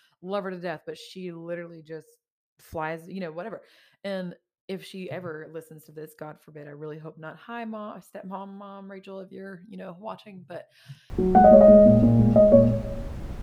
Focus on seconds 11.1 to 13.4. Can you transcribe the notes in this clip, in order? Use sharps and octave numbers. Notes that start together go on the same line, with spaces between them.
F#3
G#3 F#5
D#5
G#3 C#5
D#5
G#3
A#2
A#2
G#3
G#3 D#5
A#2 C#5